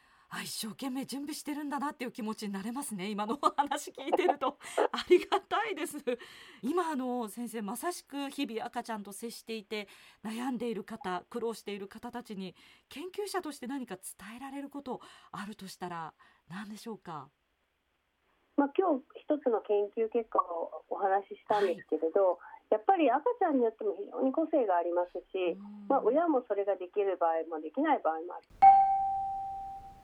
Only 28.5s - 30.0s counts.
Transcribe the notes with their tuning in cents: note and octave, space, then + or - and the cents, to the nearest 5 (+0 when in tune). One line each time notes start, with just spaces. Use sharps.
G5 -5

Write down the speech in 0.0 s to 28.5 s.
あ一生懸命準備してるんだなっていう気持ちになれますね今のお話聞いてると。ありがたいです。今あの先生まさしく日々赤ちゃんと接していて悩んでいる方苦労している方たちに研究者として何か伝えられることあるとしたら何でしょうか？まあ、今日一つの研究結果をお話ししたんですけれど、はいやっぱり赤ちゃんによっても非常に個性がありますし、まあ、親もそれができる場合もできない場合もある。